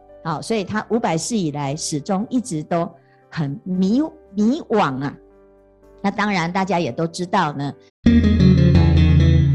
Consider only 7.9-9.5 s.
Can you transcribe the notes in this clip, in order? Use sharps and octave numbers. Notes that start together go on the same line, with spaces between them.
E2 A#3
G#3
C#3 F#3
F3
E2 E3
D#3
C#3
E3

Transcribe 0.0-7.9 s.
好，所以他五百世以来始终一直都很迷迷惘啊。那当然，大家也都知道呢。